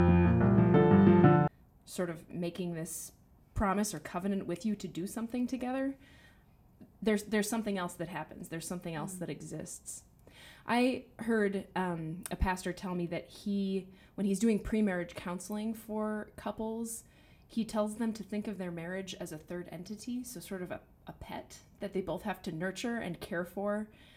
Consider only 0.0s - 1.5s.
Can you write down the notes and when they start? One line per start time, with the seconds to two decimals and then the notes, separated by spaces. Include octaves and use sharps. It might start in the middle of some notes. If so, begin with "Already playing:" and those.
Already playing: F2
0.08 F3
0.25 A#2
0.41 C2
0.58 F3
0.74 D3 A4
0.91 G2
1.07 F3
1.24 D3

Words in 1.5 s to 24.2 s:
sort of making this promise or covenant with you to do something together, there's there's something else that happens. There's something else that exists. I heard um, a pastor tell me that he, when he's doing pre-marriage counseling for couples, he tells them to think of their marriage as a third entity, so sort of a, a pet that they both have to nurture and care for,